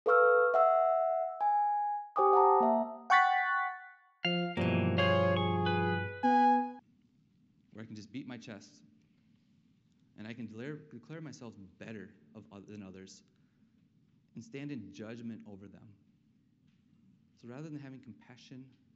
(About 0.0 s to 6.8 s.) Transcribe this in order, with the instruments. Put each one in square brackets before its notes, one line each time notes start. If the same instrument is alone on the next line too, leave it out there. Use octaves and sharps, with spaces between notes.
[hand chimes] A4 B4 F5 C#6 E6 F6
E5 F#5 E6
G#5
G4 C5 G5 G#5 D6 D#6
F#5 A5 A#5
A#3 E5
[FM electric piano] F#5 G5 C#6 F#6 A6 B6
[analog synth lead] F3 [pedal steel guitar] F5
[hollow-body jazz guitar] G2 B2 [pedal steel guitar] E3 A#3 [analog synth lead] F3
[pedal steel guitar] G#4 C5 F5 [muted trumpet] C#5
[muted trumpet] G#4 [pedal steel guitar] C#6
[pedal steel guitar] B4
[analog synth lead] B3 [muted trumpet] G#5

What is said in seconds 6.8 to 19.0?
where I can just beat my chest and I can declare, declare myself better of, uh, than others and stand in judgment over them. So rather than having compassion